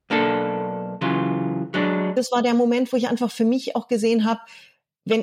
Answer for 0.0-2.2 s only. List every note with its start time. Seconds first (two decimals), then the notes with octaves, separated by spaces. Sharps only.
0.10 B1 A#3 D4 A4
1.01 C#3 E3 F#3 F4
1.74 F#3 G#3 D4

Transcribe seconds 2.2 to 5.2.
das war der Moment, wo ich einfach für mich auch gesehen habe, wenn